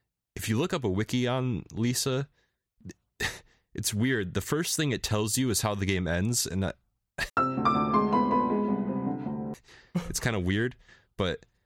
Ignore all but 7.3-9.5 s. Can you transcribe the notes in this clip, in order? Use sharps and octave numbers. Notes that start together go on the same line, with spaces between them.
C3 E6
D2
D6
D2
G#3 C6
B3 B5
B3 B5
G#3
C2
C3
D3
D2